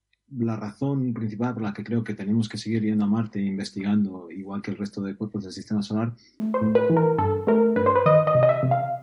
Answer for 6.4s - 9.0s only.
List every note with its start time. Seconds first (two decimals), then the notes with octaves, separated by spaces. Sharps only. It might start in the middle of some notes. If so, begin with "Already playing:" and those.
Already playing: A3
6.54 C5
6.61 A2
6.75 B4
6.90 E3
6.97 A#4
7.18 G2 A4
7.47 A3 A#4
7.76 G2 B4
7.86 C5
7.95 B4
8.06 D#3 D#5
8.27 D#5
8.35 C3
8.43 D#5
8.49 E5
8.63 C3
8.71 F5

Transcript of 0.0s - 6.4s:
la razón principal por la que creo que tenemos que seguir yendo a Marte e investigando, igual que el resto de cuerpos del sistema solar,